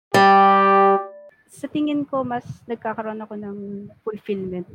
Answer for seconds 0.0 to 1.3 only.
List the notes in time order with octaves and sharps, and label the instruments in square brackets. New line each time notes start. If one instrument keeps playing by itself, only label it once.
[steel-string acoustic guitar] G3 [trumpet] G4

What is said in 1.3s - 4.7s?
sa tingin ko, mas nagkakaroon ako ng fulfillment